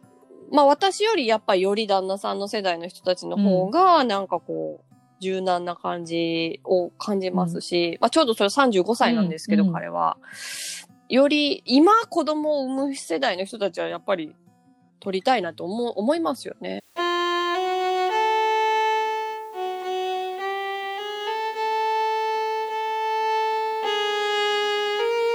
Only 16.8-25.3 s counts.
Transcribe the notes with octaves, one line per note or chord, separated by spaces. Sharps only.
F4
F#4
A4
F#4
F#4
G4
G#4
A4
A4
A4
G#4
A#4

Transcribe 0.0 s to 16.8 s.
まあ私よりやっぱりより旦那さんの世代の人たちの方が、なんかこう、柔軟な感じを感じますし、まあちょうどそれ35歳なんですけど、うん彼は。より、今子供を産む世代の人たちはやっぱり取りたいなと思う、思いますよね。